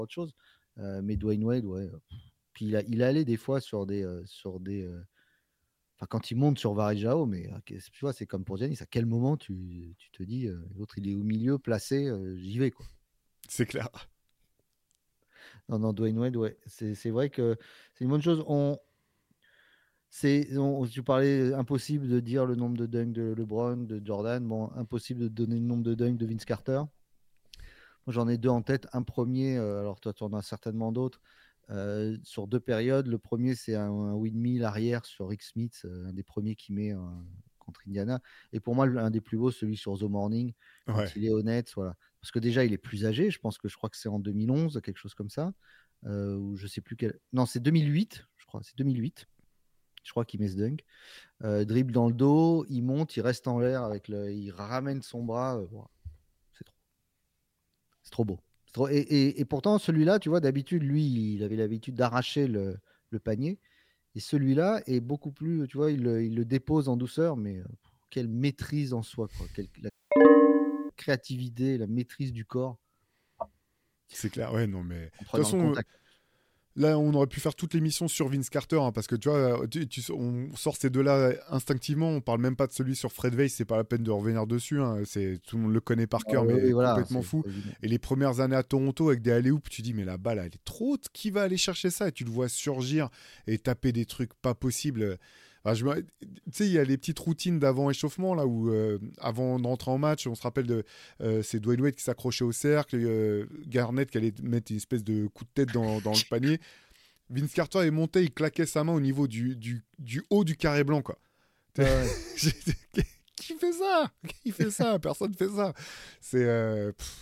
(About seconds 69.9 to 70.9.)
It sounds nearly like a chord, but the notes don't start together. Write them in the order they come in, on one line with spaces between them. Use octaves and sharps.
D5 C#4 A#4 D4